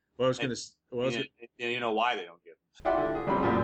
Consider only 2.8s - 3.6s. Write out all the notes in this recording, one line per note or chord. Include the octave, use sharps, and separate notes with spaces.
E4 F4 G4 D5 E5 F#5
D3
G#4
A1 F#3 G3 C4 B5
F#2 A#2 F3 G3